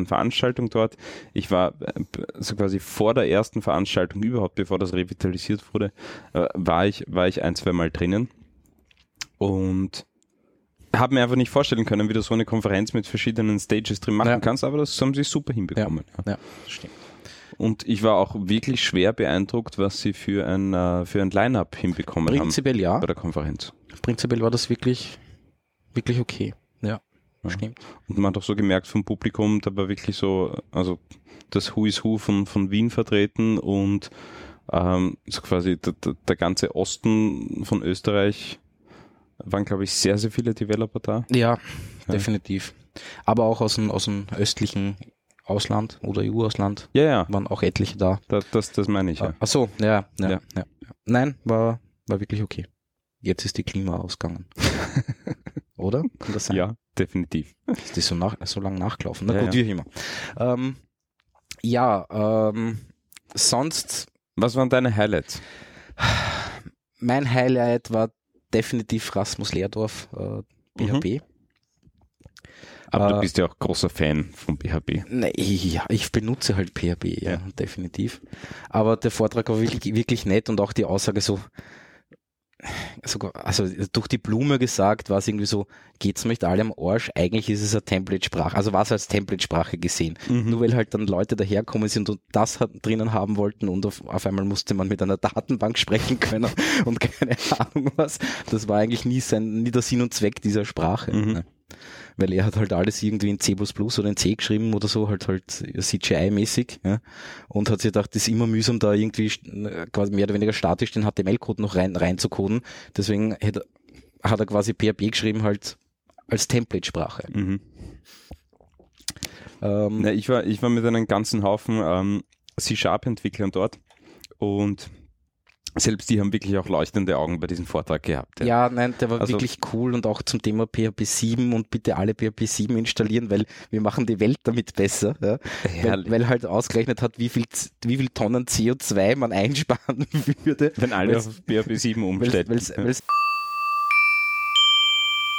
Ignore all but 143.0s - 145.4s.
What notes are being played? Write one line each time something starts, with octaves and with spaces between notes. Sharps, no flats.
D6
D7
G7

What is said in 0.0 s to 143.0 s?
Veranstaltung dort. Ich war äh, so quasi vor der ersten Veranstaltung überhaupt, bevor das revitalisiert wurde, äh, war ich, war ich ein, zwei Mal drinnen und habe mir einfach nicht vorstellen können, wie du so eine Konferenz mit verschiedenen Stages drin machen Ja. kannst, aber das haben sie super hinbekommen. Ja. Ja, stimmt. Und ich war auch wirklich schwer beeindruckt, was sie für ein, äh, für ein Line-Up hinbekommen Prinzipiell ja. haben bei der Konferenz. Prinzipiell war das wirklich, wirklich okay. Ja, Ja. stimmt. Und man hat auch so gemerkt vom Publikum, da war wirklich so, also das Who is Who von, von Wien vertreten und ähm, so quasi der, der, ganze Osten von Österreich waren, glaube ich, sehr, sehr viele Developer da. Ja, definitiv. Aber auch aus dem, aus dem östlichen Ausland oder EU-Ausland Ja, ja, waren auch etliche da. da, das, das meine ich ja. Ach so, ja, ja, Ja. ja. Nein, war, war wirklich okay. Jetzt ist die Klima ausgegangen. Oder? Kann das sein? Ja, definitiv. Ist die so, nach, so lang nachgelaufen? Na Ja, gut, ja. wie immer. Ähm, ja, ähm, sonst, Was waren deine Highlights? mein Highlight war definitiv Rasmus Leerdorf, äh, BHP. Aber du Äh, bist ja auch großer Fan von BHB. Nee, ja, ich benutze halt PHP, ja, Ja. definitiv. Aber der Vortrag war wirklich, wirklich nett und auch die Aussage so, sogar, also durch die Blume gesagt, war es irgendwie so, geht's mir nicht alle am Arsch? Eigentlich ist es eine Template-Sprache, also war es als Template-Sprache gesehen. Mhm. Nur weil halt dann Leute daherkommen sind und das hat, drinnen haben wollten und auf, auf einmal musste man mit einer Datenbank sprechen können und keine Ahnung was. Das war eigentlich nie sein, nie der Sinn und Zweck dieser Sprache. Mhm. Ne? Weil er hat halt alles irgendwie in C++ oder in C geschrieben oder so, halt halt CGI-mäßig, ja. Und hat sich gedacht, das ist immer mühsam, da irgendwie quasi mehr oder weniger statisch den HTML-Code noch rein, reinzucoden. Deswegen hätte, hat er quasi PHP geschrieben halt als Template-Sprache. Mhm. Ähm, Na, ich, war, ich war mit einem ganzen Haufen ähm, C-Sharp-Entwicklern dort und selbst die haben wirklich auch leuchtende Augen bei diesem Vortrag gehabt. Ja, nein, der war Also- wirklich cool und auch zum Thema PHP 7 und bitte alle PHP 7 installieren, weil wir machen die Welt damit besser, ja. weil, weil halt ausgerechnet hat, wie viel, wie viel Tonnen CO2 man einsparen würde. Wenn alle auf BHP 7 Weil umstellen. es